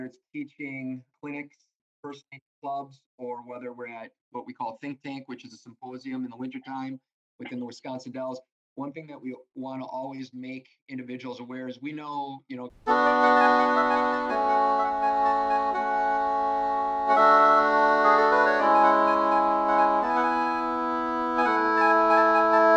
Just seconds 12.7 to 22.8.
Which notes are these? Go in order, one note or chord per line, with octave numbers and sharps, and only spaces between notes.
B3 D4 F#4 A4
D5
F#5
A5
G#5
F#5
E5
G#5
F#5
A5
A3 C#4 F#4 G#5
F#5
E5
F#5
G#5
A5
G#5
A3 C#4 F#4 F#5
F#5
A3 D4 F#4 E5
G#4
A4
B4
C#5
G#3 C#4 E4 D5
G#5
F#5
G#5
G#5
F#5
G#5
B3 E4 A5
G#5
F#5
G#5
G#5
A3 E4 F#5
A5
G#5
G#5
A5
G#5
A5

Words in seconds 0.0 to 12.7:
it's teaching clinics first aid clubs or whether we're at what we call think tank which is a symposium in the wintertime within the wisconsin dells one thing that we want to always make individuals aware is we know, you know,